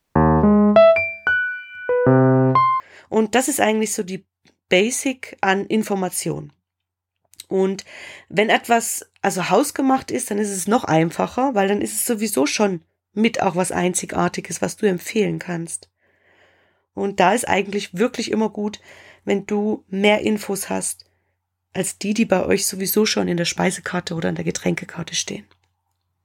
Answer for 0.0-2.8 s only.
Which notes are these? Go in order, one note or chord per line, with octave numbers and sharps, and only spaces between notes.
D#2
G#3
E5
D7
F#6
B4
C3
C6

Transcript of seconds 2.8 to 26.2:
Und das ist eigentlich so die Basic an Information. Und wenn etwas also hausgemacht ist, dann ist es noch einfacher, weil dann ist es sowieso schon mit auch was Einzigartiges, was du empfehlen kannst. Und da ist eigentlich wirklich immer gut, wenn du mehr Infos hast, als die, die bei euch sowieso schon in der Speisekarte oder in der Getränkekarte stehen.